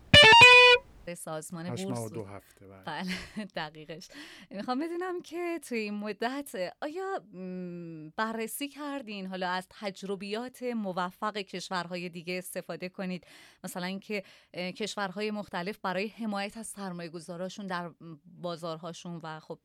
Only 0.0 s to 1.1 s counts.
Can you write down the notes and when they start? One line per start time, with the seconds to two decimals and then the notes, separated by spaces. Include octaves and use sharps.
0.15 D5
0.24 A4
0.32 A#5
0.41 B4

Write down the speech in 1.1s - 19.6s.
سازمان هشت بورس ماه و دو هفته بله, بله، دقیقش. می‌خوام بدونم که توی این مدت آیا بررسی کردین؟ حالا از تجربیات موفق کشورهای دیگه استفاده کنید. مثلا اینکه کشورهای مختلف برای حمایت از سرمایه گذاراشون در بازارهاشون و خب